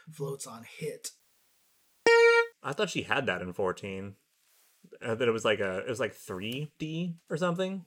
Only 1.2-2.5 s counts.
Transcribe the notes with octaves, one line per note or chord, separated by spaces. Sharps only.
A#4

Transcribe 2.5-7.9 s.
I thought she had that in 14. Uh, that it was like a it was like 3D or something.